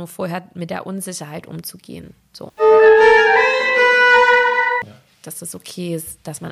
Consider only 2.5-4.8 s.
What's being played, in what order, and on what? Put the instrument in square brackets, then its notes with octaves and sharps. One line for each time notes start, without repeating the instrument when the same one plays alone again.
[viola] A4 [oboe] D#5
[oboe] D#5
A5
G#5
[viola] A#4 [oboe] A5
[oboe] A5
G#5
G5
[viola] C5 [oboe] B5
[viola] B4
[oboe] A#5
B5
A#5
B5
A#5
B5
A#5
B5